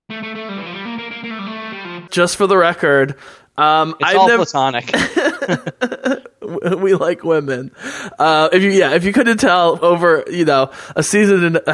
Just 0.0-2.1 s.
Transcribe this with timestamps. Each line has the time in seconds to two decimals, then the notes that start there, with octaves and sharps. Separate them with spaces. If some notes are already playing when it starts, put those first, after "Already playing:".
0.10 A3
0.22 A3
0.35 A3
0.49 G3
0.57 E3
0.66 F3
0.73 G3
0.85 A#3
0.98 A#3
1.11 A#3
1.24 A#3
1.30 A3
1.39 G3
1.47 A3
1.72 G3
1.85 F3